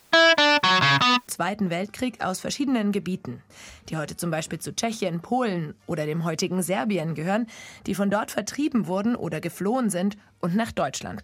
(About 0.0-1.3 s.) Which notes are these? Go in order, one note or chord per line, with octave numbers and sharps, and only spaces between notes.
E4
D4
F#3
C#3
B3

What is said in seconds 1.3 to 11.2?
Zweiten Weltkrieg aus verschiedenen Gebieten, die heute zum Beispiel zu Tschechien, Polen oder dem heutigen Serbien gehören, die von dort vertrieben wurden oder geflohen sind und nach Deutschland